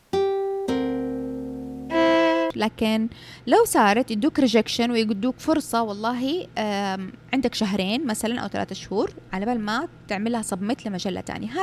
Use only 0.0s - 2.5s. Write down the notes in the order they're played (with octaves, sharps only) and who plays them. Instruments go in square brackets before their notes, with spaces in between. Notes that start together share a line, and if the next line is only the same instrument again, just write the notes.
[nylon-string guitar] G4
D2 C4 A#4
[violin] E4 C5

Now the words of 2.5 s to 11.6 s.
لكن لو صارت يدوك rejection ويدوك فرصة والله عندك شهرين مثلا أو ثلاثة شهور على بال ما تعملها submit لمجلة تانية.